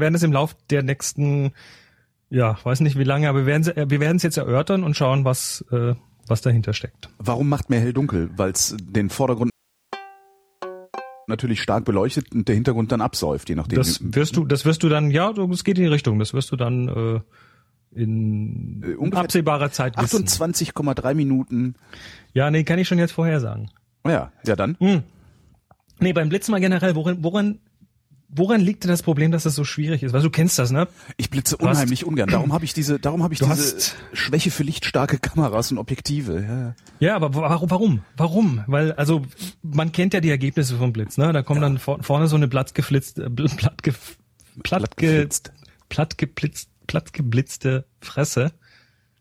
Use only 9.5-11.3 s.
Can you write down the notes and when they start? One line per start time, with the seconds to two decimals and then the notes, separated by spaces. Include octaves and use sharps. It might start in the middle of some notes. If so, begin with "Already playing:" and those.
9.93 G4
10.62 F#3
10.94 C5 G5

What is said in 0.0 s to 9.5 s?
werden es im Lauf der nächsten, ja, weiß nicht wie lange, aber wir werden, wir werden es jetzt erörtern und schauen, was, äh, was dahinter steckt. Warum macht mehr hell dunkel? Weil es den Vordergrund